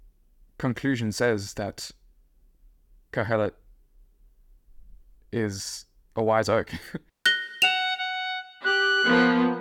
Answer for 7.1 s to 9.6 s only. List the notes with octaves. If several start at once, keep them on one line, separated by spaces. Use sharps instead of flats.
F#6 A#6 G7
F#5 E7 F7
F#5
G4 F#6
F3 A#3 B3